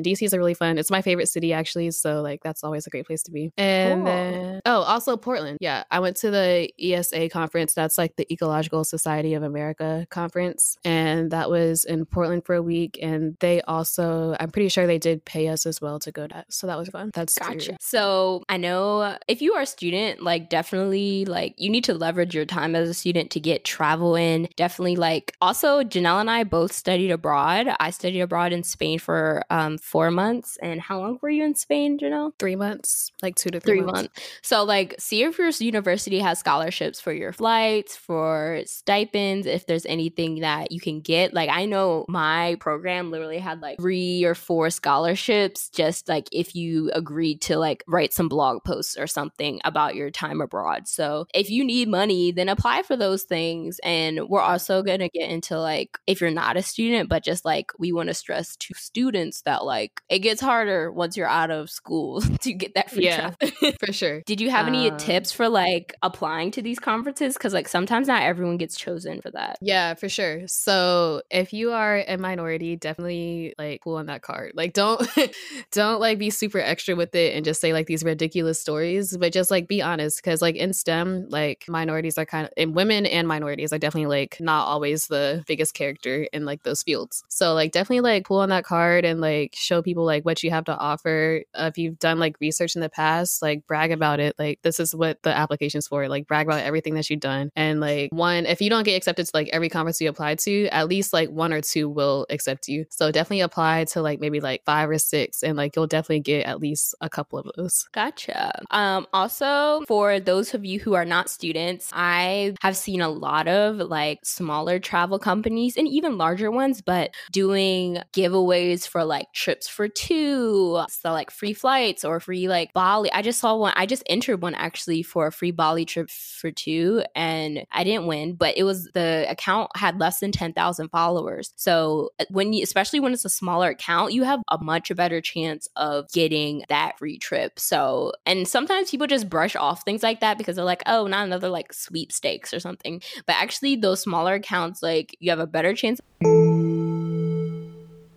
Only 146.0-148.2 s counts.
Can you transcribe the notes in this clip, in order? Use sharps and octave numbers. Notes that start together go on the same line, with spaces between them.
E3 A4